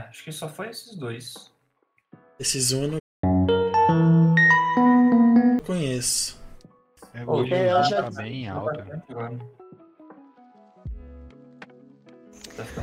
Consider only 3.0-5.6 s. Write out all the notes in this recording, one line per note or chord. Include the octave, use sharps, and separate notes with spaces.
F#2
A#4
A5
E3
A#6
B5
B3
A#3
B3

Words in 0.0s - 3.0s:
acho que só foi esses dois. esse Zoom eu não